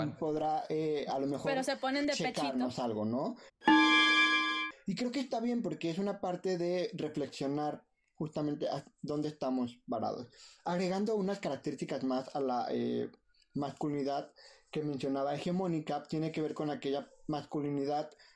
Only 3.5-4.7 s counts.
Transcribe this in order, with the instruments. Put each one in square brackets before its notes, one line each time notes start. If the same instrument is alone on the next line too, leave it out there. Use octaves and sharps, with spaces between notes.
[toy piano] D#4 [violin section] C6 D6 G#6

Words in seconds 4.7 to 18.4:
Y creo que está bien porque es una parte de reflexionar justamente a dónde estamos parados. Agregando unas características más a la eh, masculinidad que mencionaba hegemónica, tiene que ver con aquella masculinidad